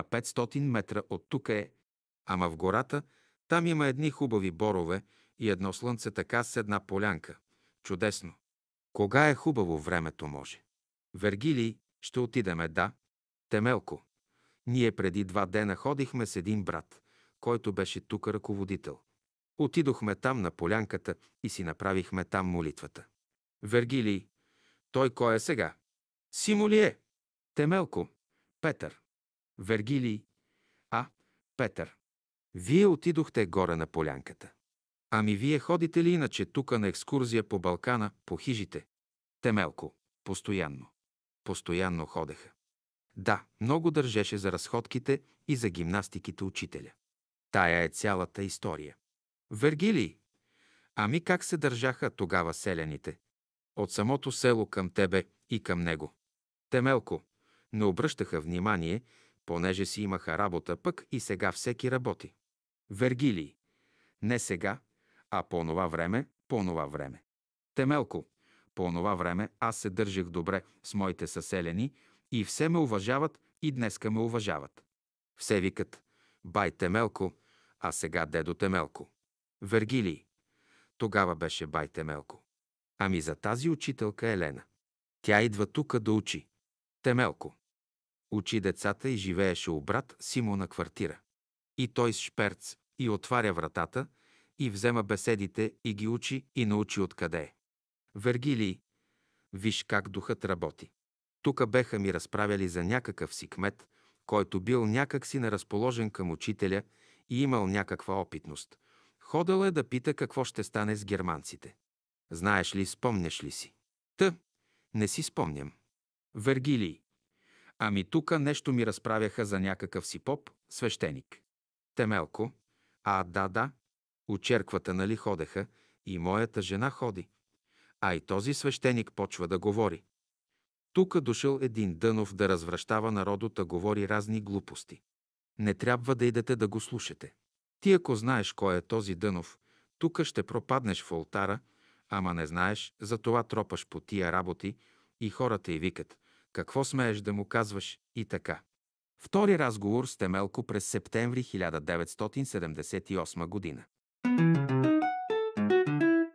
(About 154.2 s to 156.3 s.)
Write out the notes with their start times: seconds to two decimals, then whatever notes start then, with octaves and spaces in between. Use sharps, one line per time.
154.25 B3
154.38 E3
154.55 C#3
154.69 C3
154.84 D#4
155.02 F#5
155.30 A4
155.57 G#2
155.70 F#4
155.87 D3
156.01 E4